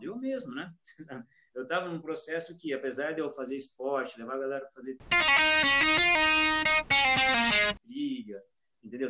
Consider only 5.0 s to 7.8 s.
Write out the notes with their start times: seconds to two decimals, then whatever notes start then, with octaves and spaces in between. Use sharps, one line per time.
5.13 F4
5.20 D#4
5.28 C#4
5.37 D#4
5.64 C#4
5.81 D#4
5.98 F4
6.15 D#4
6.66 D#4
6.91 C#4
7.05 C4
7.17 C4
7.34 A#3
7.51 G#3